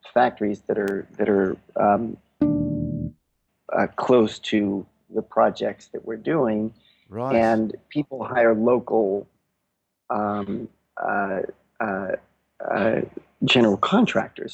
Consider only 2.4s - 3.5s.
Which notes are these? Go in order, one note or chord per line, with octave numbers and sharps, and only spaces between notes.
E1 D#2 D4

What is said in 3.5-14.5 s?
uh, close to the projects that we're doing, right. and people hire local um, uh, uh, uh general contractors.